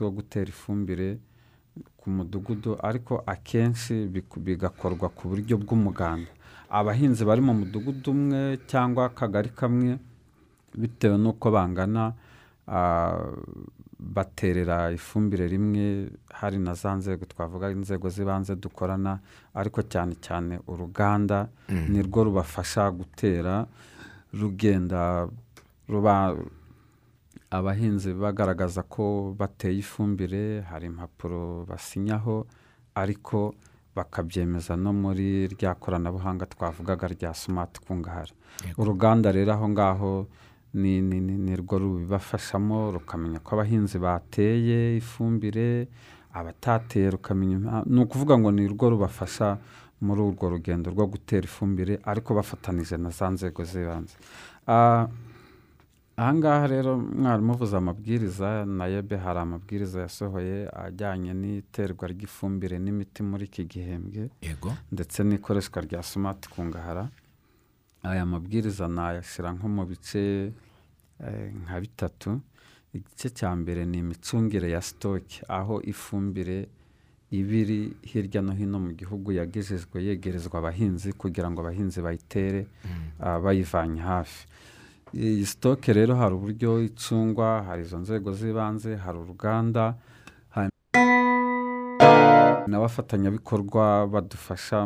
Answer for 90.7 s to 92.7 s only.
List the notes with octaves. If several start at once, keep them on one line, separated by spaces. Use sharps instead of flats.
B3 B6
A#2 D3 B4 D#5 F5 G#5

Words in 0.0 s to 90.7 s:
wo gutera ifumbire ku mudugudu ariko akenshi bigakorwa ku buryo bw'umuganda. Abahinzi bari mu mudugudu umwe cyangwa akagari kamwe bitewe n'uko bangana ah, baterera ifumbire rimwe hari na za nzego twavuga inzego z'ibanze dukorana ariko cyane cyane uruganda nirwo rubafasha gutera rugenda ruba abahinzi bagaragaza ko bateye ifumbire hari impapuro basinyaho ariko bakabyemeza no muri rya koranabuhanga twavugaga rya sumati kungahara uruganda rero aho ngaho ni ni- ni- ni rwo rubibafashamo rukamenya ko abahinzi bateye ifumbire abatateye rukamenya impa- ni ukuvuga ngo ni rwo rubafasha muri urwo rugendo rwo gutera ifumbire ariko bafatanije na za nzego z'ibanze. Ah, ahangaha rero mwarimu uvuze amabwiriza na yebe hari amabwiriza yasohoye ajyanye n'iterwa ry'ifumbire n'imiti muri iki gihembwe yego. ndetse n'ikoreshwa rya sumati kungahara aya mabwiriza nayashyira nko mu bice eh, nka bitatu. Igice cya mbere ni imicungire ya sitoke aho ifumbire iba iri hirya no hino mu gihugu yagejejwe yegerezwa abahinzi kugira ngo abahinzi bayitere ah, bayivanye hafi. Iyi sitoke rero hari uburyo icungwa hari izo nzego z'ibanze hari uruganda hari